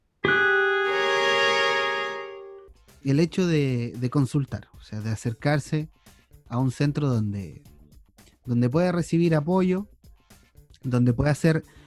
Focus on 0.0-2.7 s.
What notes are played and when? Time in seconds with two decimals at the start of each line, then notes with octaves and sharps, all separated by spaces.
0.25 G4 G#4 F#6
0.89 A#4 C#5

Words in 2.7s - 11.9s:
el hecho de, consultar, o sea, de acercarse a un centro donde, donde pueda recibir apoyo, donde pueda ser